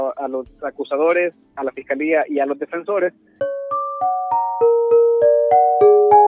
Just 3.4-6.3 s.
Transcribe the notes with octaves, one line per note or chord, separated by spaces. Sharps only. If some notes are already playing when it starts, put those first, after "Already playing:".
C#5
D6
F#5
A#5
A#4
A#4
D5
F#5
G#4
G#5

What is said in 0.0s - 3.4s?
los acusadores, a la fiscalía y a los defensores